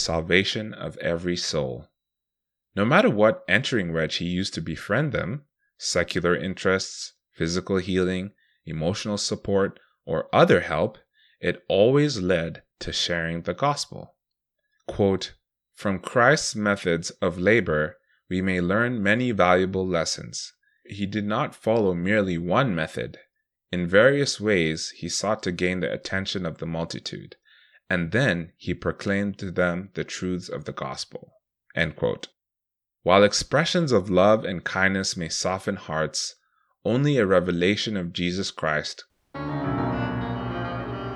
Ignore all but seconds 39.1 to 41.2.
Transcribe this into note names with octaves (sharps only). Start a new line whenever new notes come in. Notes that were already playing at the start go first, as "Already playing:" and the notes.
D2 D3 C#4
C#2 C#3 D#4
B1 B2 E4
A#1 A#2 D#4
D4
A#3
G3
F3
F3
F#3
G#3
G3